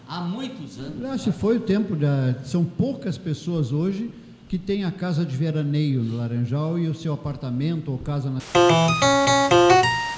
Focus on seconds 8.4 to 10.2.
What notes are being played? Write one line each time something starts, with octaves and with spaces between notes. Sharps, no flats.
F3
E3
D#6
C#4
C#4
F3
F#4
A#5